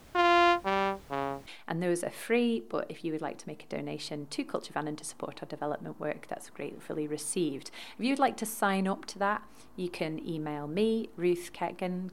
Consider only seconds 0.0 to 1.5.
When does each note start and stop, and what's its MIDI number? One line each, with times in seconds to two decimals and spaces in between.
0.15 0.54 65
0.65 0.92 55
1.11 1.36 49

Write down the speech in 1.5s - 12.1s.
And those are free, but if you would like to make a donation to Culture Vannin to support our development work, that's gratefully received. If you would like to sign up to that, you can email me, Ruth Keggin